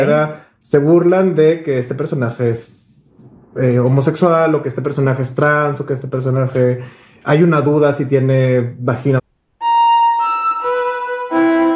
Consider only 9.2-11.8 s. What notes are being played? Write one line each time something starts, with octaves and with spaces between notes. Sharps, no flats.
A#5
E6
B4
C4 E4